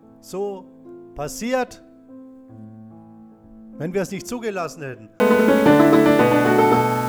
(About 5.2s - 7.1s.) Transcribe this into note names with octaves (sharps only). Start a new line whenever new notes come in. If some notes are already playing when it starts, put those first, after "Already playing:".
Already playing: G#3 A3 B3
B3
A3
C#4
D3 D4
E4
A3 E4
D4
B2 B3
D4
A3 F#4
A4
B2 A4